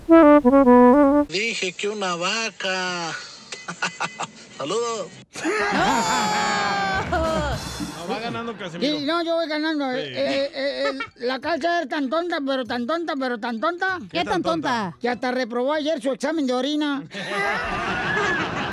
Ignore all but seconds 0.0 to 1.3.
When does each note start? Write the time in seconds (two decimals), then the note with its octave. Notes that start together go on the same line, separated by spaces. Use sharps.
0.09 E4
0.23 D4
0.44 B3
0.51 C#4
0.65 B3
0.94 D4
1.03 C#4
1.12 D4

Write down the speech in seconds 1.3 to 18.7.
dije que una vaca. Saludos. No, va ganando Casimiro. Sí, no, yo voy ganando. Sí. Eh, eh, eh, la calza es tan tonta, pero tan tonta, pero tan tonta. ¿Qué tan tonta? Que hasta reprobó ayer su examen de orina.